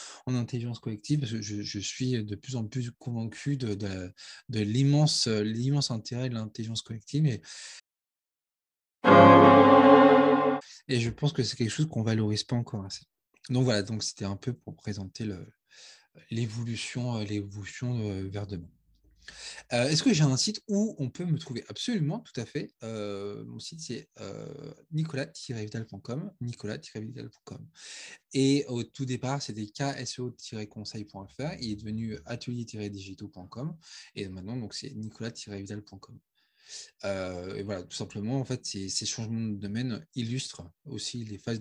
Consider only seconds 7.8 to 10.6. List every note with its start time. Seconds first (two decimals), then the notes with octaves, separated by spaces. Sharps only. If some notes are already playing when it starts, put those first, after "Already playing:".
9.04 G#2 C#3 F3 D4
9.41 D3 C4 C#4